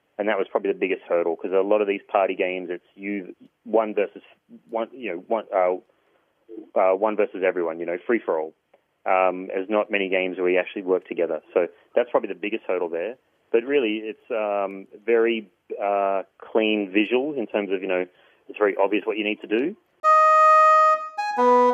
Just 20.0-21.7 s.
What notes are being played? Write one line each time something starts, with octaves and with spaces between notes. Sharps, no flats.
D#5
G#5
B3